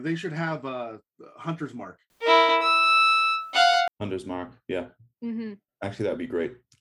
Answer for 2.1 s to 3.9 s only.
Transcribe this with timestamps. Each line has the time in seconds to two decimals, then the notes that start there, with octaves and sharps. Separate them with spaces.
2.22 E4 A#4
2.62 E6
3.54 F5 F#5